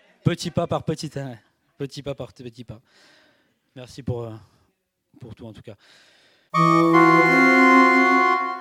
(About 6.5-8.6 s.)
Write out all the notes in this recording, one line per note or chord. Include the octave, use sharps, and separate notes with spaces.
E3 D#5 C#6 D6
F4 F#4 C6
C4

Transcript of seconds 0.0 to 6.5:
petit pas par petit, hein. petit pas par petit pas. Merci pour, euh, pour tout en tout cas.